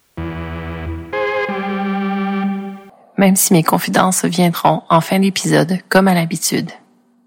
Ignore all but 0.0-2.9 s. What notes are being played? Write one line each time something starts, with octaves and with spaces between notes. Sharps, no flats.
E2
G#4 C5
G3